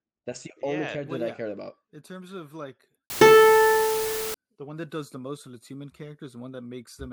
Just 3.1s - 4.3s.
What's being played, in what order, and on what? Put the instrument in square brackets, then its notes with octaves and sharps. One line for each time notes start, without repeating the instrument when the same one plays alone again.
[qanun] A4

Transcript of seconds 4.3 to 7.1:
the one that does the most of the human characters, the one that makes them